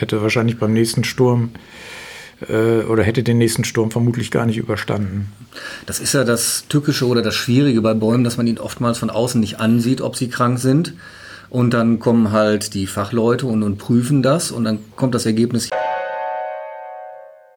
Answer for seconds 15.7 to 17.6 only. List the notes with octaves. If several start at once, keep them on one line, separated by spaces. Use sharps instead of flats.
C5 C#5 D#5 F#5 A5 F#6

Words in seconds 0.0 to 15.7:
hätte wahrscheinlich beim nächsten Sturm äh, oder hätte den nächsten Sturm vermutlich gar nicht überstanden. Das ist ja das Tückische oder das Schwierige bei Bäumen, dass man ihnen oftmals von außen nicht ansieht, ob sie krank sind. Und dann kommen halt die Fachleute und, und prüfen das und dann kommt das Ergebnis,